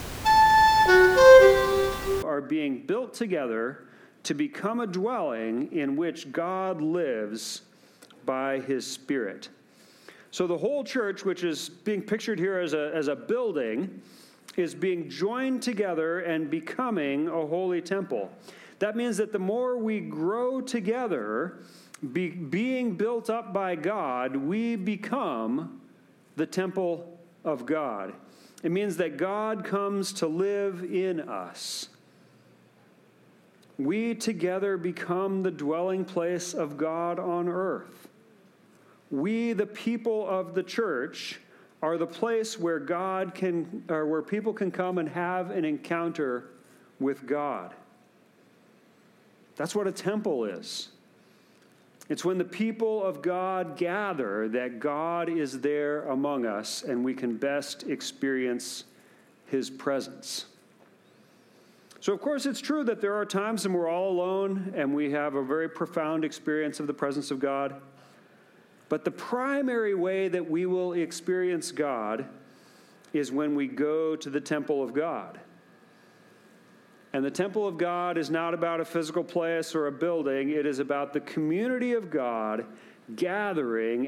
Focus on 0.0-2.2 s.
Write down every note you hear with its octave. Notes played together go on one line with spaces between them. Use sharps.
A5
F#4
C5
G4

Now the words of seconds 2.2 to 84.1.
are being built together to become a dwelling in which God lives by his Spirit. So the whole church, which is being pictured here as a, as a building, is being joined together and becoming a holy temple. That means that the more we grow together, be, being built up by God, we become the temple of God. It means that God comes to live in us. we together become the dwelling place of God on earth. We, the people of the church, are the place where God can, or where people can come and have an encounter with God. That's what a temple is. It's when the people of God gather that God is there among us and we can best experience his presence. So, of course, it's true that there are times when we're all alone and we have a very profound experience of the presence of God. But the primary way that we will experience God is when we go to the temple of God. And the temple of God is not about a physical place or a building, it is about the community of God gathering